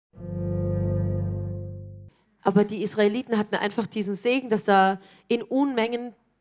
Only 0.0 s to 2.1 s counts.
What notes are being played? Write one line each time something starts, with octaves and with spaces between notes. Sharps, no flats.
G1 F3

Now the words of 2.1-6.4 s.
Aber die Israeliten hatten einfach diesen Segen, dass da in Unmengen